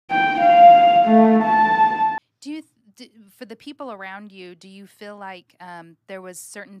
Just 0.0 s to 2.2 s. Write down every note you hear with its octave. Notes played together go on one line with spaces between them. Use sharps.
G5
F5
A3
A5